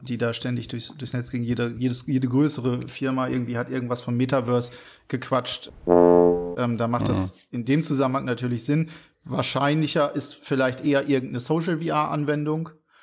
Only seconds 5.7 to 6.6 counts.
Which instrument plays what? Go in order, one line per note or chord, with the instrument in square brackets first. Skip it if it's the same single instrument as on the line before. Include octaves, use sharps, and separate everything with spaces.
[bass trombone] F2